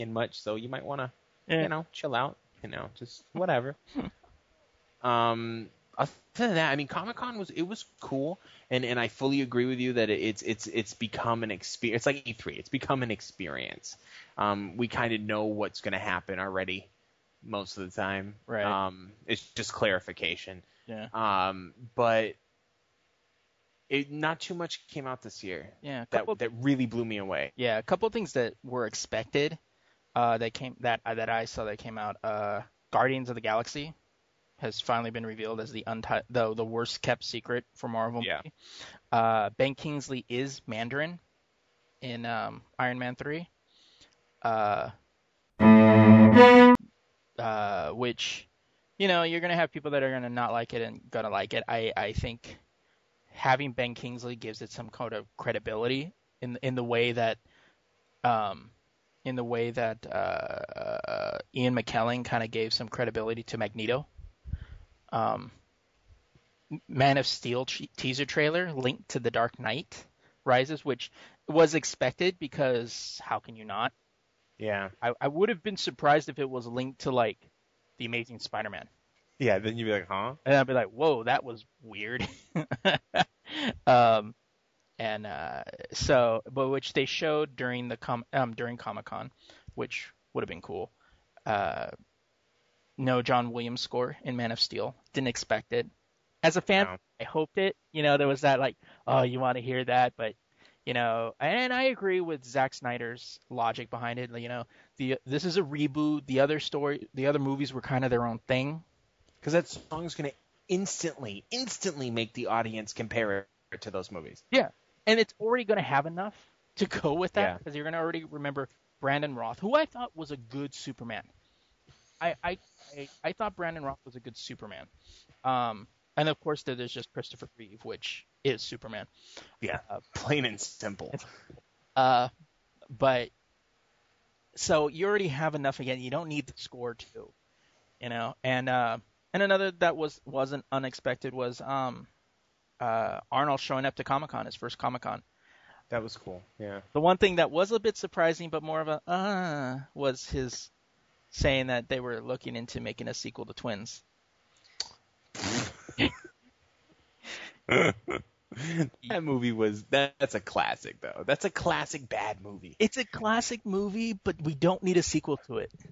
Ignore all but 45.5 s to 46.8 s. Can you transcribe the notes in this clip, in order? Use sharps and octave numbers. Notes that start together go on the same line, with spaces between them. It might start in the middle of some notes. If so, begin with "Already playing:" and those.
A2
B3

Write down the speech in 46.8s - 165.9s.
uh, which, you know, you're gonna have people that are gonna not like it and gonna like it. I I think having Ben Kingsley gives it some kind of credibility in in the way that um, in the way that uh, uh, Ian McKellen kind of gave some credibility to Magneto. Um, Man of Steel che- teaser trailer linked to The Dark Knight Rises, which was expected because how can you not? Yeah. I, I would have been surprised if it was linked to like The Amazing Spider-Man. Yeah. Then you'd be like, huh? And I'd be like, whoa, that was weird. um, and uh, so, but which they showed during the com- um, during Comic Con, which would have been cool. Uh, no John Williams score in Man of Steel. Didn't expect it. As a fan, No. I hoped it. You know, there was that like, oh, you want to hear that, but you know, and I agree with Zack Snyder's logic behind it. You know, the this is a reboot. The other story, the other movies were kind of their own thing. Because that song's gonna instantly, instantly make the audience compare it to those movies. Yeah, and it's already going to have enough to go with that Yeah. because you're going to already remember Brandon Routh, who I thought was a good Superman. I I I, I thought Brandon Routh was a good Superman. Um, and of course there's just Christopher Reeve, which is Superman. Yeah. uh, Plain and simple. Uh, but so you already have enough again. You don't need the score too, you know. And uh, and another that was wasn't unexpected was um, uh, Arnold showing up to Comic Con, his first Comic Con. That was cool. Yeah. The one thing that was a bit surprising, but more of a uh, was his saying that they were looking into making a sequel to Twins. That movie was that, that's a classic though. That's a classic bad movie. It's a classic movie, but we don't need a sequel to it.